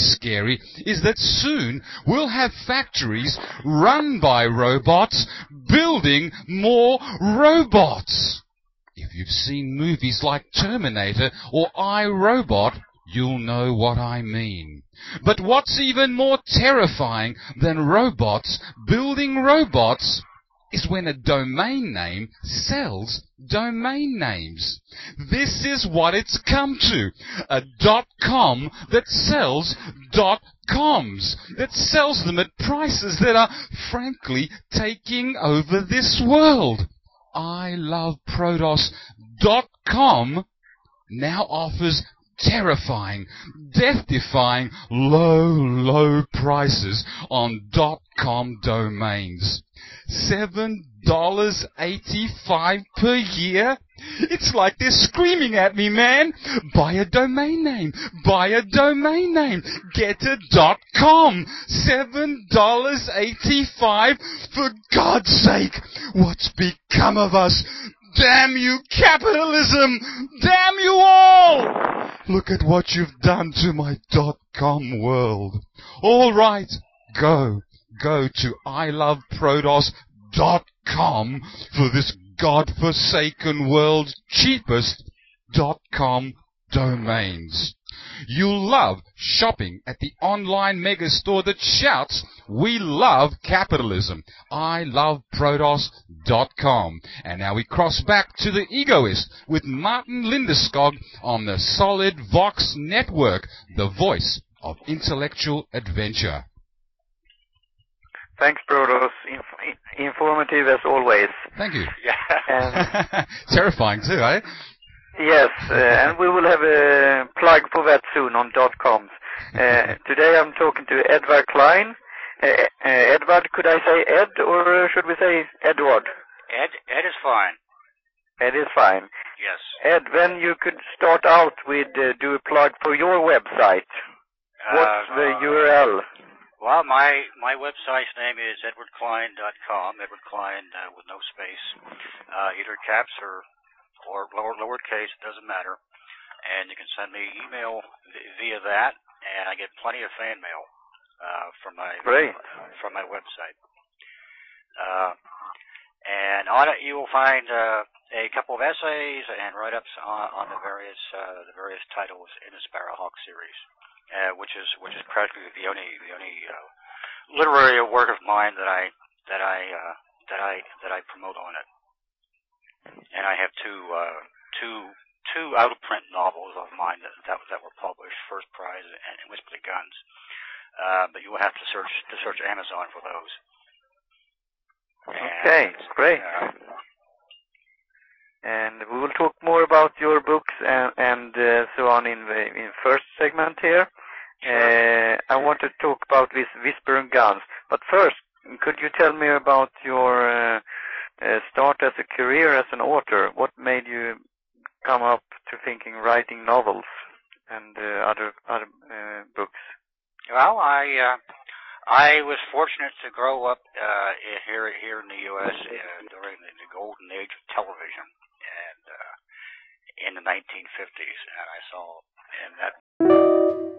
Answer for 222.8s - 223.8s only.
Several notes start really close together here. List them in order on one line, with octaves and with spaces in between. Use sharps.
E4 F#4 D5 D#5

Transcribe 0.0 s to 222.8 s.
scary is that soon we'll have factories run by robots building more robots. If you've seen movies like Terminator or I, Robot, you'll know what I mean. But what's even more terrifying than robots building robots is when a domain name sells domain names. This is what it's come to. A dot com that sells dot coms, that sells them at prices that are frankly taking over this world. I love Prodos.com now offers terrifying, death-defying, low, low prices on .com domains. $7.85 per year? It's like they're screaming at me, man. Buy a domain name. Buy a domain name. Get a dot com. $7.85 for God's sake. What's become of us? Damn you, capitalism! Damn you all! Look at what you've done to my dot-com world. All right, go. Go to iloveprodos.com for this godforsaken world's cheapest dot-com domains. You'll love shopping at the online megastore that shouts, we love capitalism. I love Prodos.com. And now we cross back to the egoist with Martin Lindeskog on the Solid Vox Network, the voice of intellectual adventure. Thanks, Prodos. Inf- informative as always. Thank you. And Terrifying too, eh? yes, uh, and we will have a plug for that soon on dot coms. Uh, today I'm talking to Edvard Cline. Uh, uh, Edvard, could I say Ed or should we say Edward? Ed, Ed is fine. Ed is fine. Yes. Ed, when you could start out with uh, do a plug for your website. What's Uh, the URL? Well, my my website's name is edwardcline.com. Edward Cline uh, with no space, uh, either caps or or lower lowercase. It doesn't matter. And you can send me email vi- via that, and I get plenty of fan mail uh, from my Great. from my website. Uh, and on it, you will find uh, a couple of essays and write-ups on, on the various uh, the various titles in the Sparrowhawk series, uh, which is which is practically the only the only uh, literary work of mine that I that I uh, that I that I promote on it. And I have two uh, two two out of print novels of mine that that, that were published, First Prize and Whisper the Guns. Uh, but you will have to search to search Amazon for those. Okay, And, great. uh, And we will talk more about your books and, and uh, so on in the in first segment here. Uh, I want to talk about this Whisper and Guns. But first, could you tell me about your uh, uh, start as a career as an author? What made you come up to thinking writing novels and uh, other other uh, books? Well, I uh, I was fortunate to grow up uh, here here in the U.S. Uh, during the, the golden age of television, and uh, in the 1950s, and I saw, and that